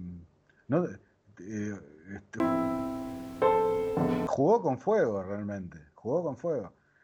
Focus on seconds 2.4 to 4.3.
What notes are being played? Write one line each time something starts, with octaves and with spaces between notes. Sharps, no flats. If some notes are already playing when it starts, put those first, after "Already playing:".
Already playing: C4 E4
A4 C5
F1 E2 D3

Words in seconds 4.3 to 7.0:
jugó con fuego realmente, jugó con fuego.